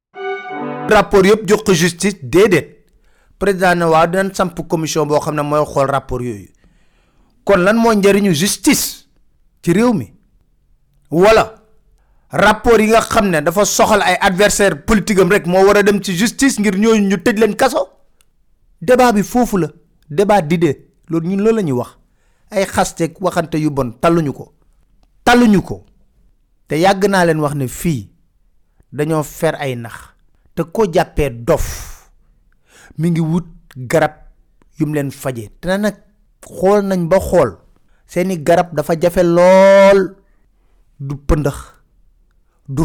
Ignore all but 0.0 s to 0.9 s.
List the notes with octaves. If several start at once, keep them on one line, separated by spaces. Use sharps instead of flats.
G4 F#5
D3 B3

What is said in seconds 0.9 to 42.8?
rapport yëpp jox ko justice déedéet. Président ne waaw dinañ samp commission boo xam ne mooy xool rapport yooyu. Kon lan justice ci réew mi? Wala rapport yi nga xam ne dafa soxal ay adversaire politique am rek moo war dem ci justice ngir ñooñu ñu tëj leen kaso? Débat bi foofu la. Débat d'idée loolu ñun loolu la ñuy wax. Ay xasteeg waxante yu bon talluñu ko talluñu ko. Te yàgg naa leen wax ne fii dañoo fer ay nax. Te ko jàppee dof mi ngi wut garab yum leen faje te nag xool nañ ba xool seeni garab dafa jafe lool. Du pëndëx du